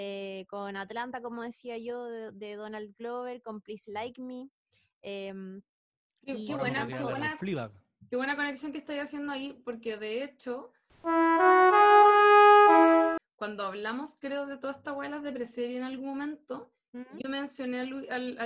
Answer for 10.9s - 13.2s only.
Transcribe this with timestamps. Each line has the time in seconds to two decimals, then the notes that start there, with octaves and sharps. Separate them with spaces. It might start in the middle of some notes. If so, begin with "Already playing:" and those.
11.06 E4
11.39 F#4
11.71 G#4
12.04 G#4
12.68 E4